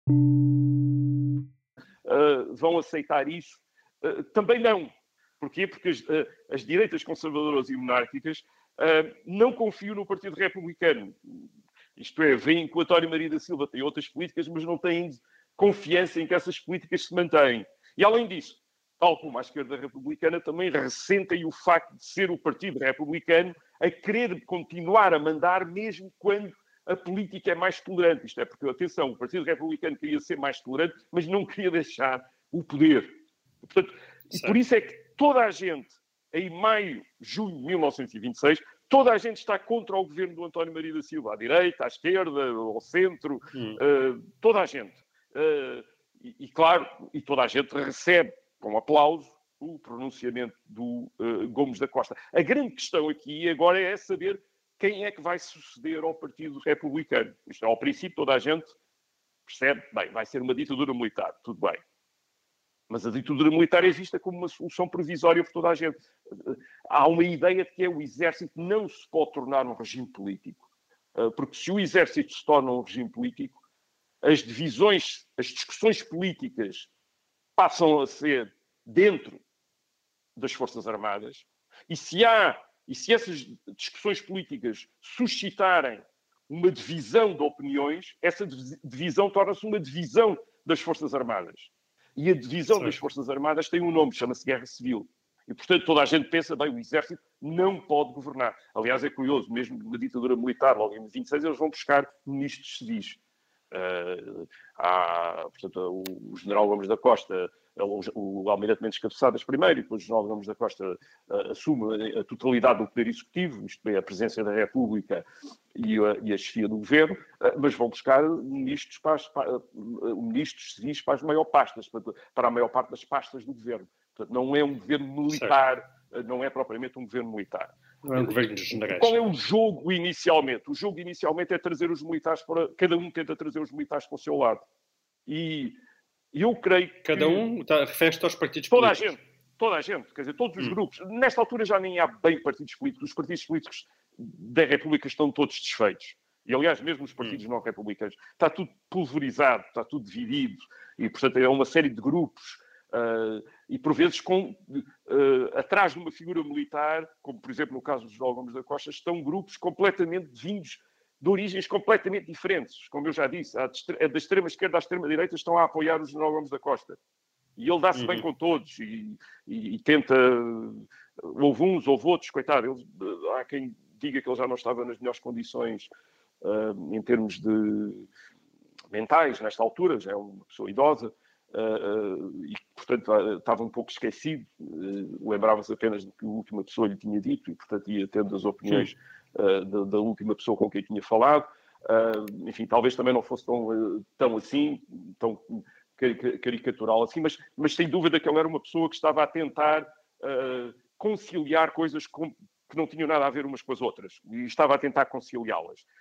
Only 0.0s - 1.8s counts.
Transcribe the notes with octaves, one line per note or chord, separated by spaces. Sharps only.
C3 D4